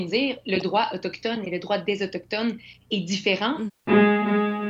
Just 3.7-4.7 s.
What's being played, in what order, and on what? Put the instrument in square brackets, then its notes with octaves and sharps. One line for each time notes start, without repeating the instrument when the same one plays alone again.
[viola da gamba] G#3
G#3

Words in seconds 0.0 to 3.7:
de dire, le droit autochtone et le droit des autochtones est différent, mm-hmm.